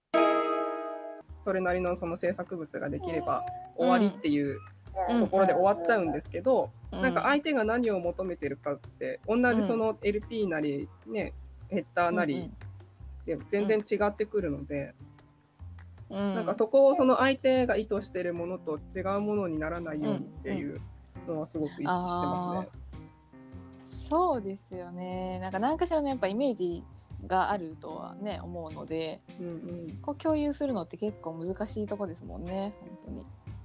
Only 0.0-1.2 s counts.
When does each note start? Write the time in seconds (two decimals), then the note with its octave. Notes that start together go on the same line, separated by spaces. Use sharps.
0.14 D#4 E4 G#4 A#4 E5